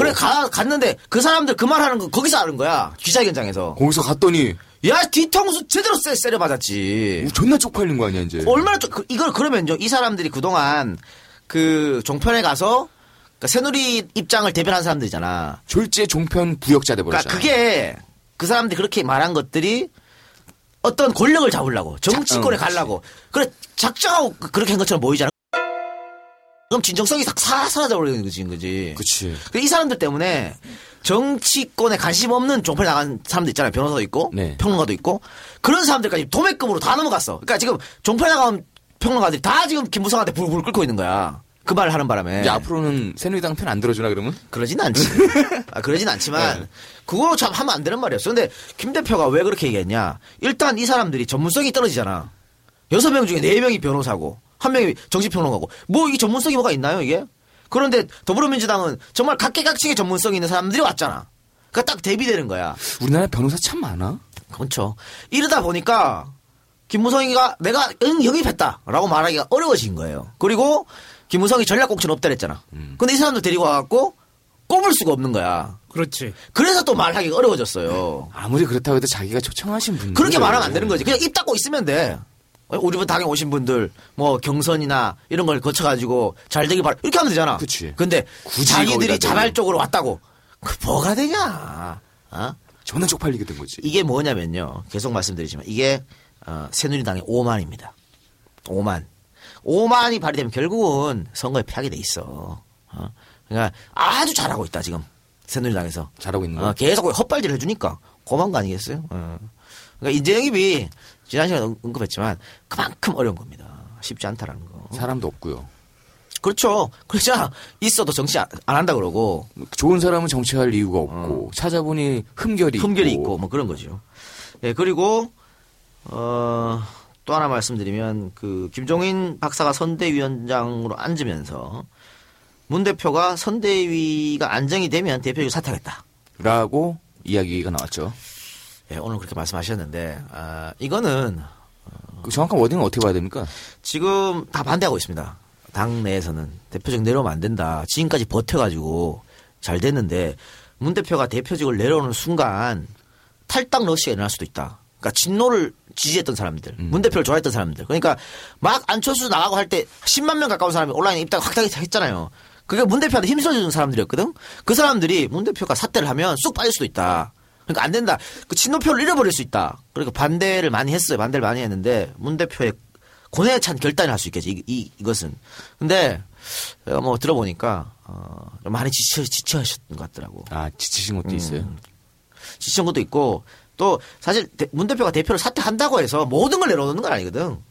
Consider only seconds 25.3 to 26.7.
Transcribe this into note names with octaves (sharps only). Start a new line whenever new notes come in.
F4 B4 E5 F5